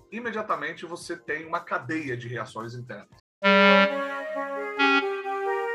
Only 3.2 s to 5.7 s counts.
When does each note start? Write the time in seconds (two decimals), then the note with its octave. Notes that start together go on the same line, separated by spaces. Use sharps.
3.43 G3 G#4
3.66 C#4
3.89 C#4
4.11 D#5
4.33 C#4
4.56 G#4
4.78 C#4 G4
5.00 G4
5.23 G4
5.45 A#4